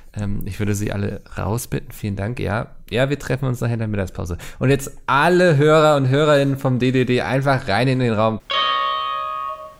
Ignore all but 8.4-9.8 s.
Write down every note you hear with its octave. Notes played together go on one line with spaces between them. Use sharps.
C#5 D#5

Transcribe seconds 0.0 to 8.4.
Ähm, ich würde Sie alle rausbitten. Vielen Dank. Ja, ja, wir treffen uns nachher in der Mittagspause. Und jetzt alle Hörer und Hörerinnen vom DDD einfach rein in den Raum.